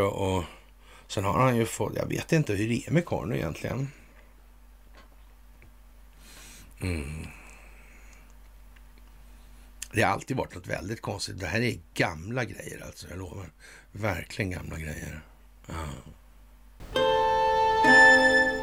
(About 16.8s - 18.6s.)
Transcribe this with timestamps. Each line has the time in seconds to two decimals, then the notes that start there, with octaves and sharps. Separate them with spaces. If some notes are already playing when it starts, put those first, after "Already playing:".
16.96 A4 C5
17.84 C4 D#4 A6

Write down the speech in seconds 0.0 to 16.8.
Och sen har han ju fått, jag vet inte hur det är med Corny egentligen. Mm. Det har alltid varit något väldigt konstigt. Det här är gamla grejer alltså, jag lovar. Verkligen gamla grejer. Ja,